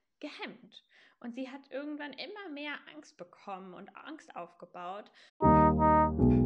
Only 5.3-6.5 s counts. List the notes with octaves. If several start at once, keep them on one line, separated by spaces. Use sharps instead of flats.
D#2 D#3 G3 D#4
D#4
B1 B2 G#3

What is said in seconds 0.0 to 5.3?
gehemmt. Und sie hat irgendwann immer mehr Angst bekommen und Angst aufgebaut